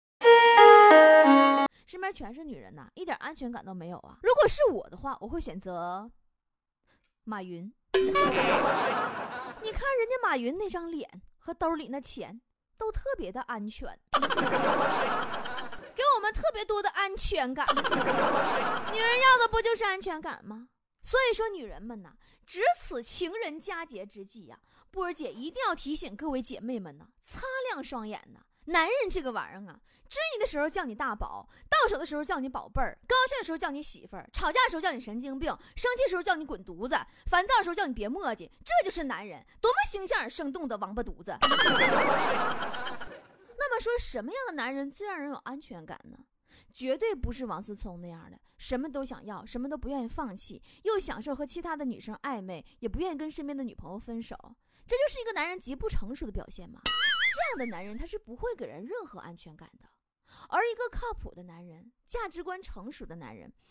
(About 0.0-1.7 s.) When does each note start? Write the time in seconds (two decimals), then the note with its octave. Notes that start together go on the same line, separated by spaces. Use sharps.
0.24 A#4
0.58 G#4
0.91 D#4
1.25 C#4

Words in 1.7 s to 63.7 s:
身边全是女人呐，一点安全感都没有啊！如果是我的话，我会选择马云。你看人家马云那张脸和兜里那钱，都特别的安全，给我们特别多的安全感。女人要的不就是安全感吗？所以说，女人们呐，值此情人佳节之际呀，波儿姐一定要提醒各位姐妹们呐，擦亮双眼呐！男人这个玩意儿啊，追你的时候叫你大宝，到手的时候叫你宝贝儿，高兴的时候叫你媳妇儿，吵架的时候叫你神经病，生气的时候叫你滚犊子，烦躁的时候叫你别磨叽，这就是男人，多么形象而生动的王八犊子！那么说，什么样的男人最让人有安全感呢？绝对不是王思聪那样的，什么都想要，什么都不愿意放弃，又享受和其他的女生暧昧，也不愿意跟身边的女朋友分手，这就是一个男人极不成熟的表现吗？这样的男人他是不会给人任何安全感的，而一个靠谱的男人，价值观成熟的男人，